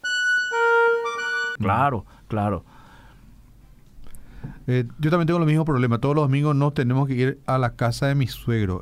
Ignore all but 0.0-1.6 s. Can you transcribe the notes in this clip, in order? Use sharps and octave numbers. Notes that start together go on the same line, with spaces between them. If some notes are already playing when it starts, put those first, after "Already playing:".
F#6
A#4
D6
F#6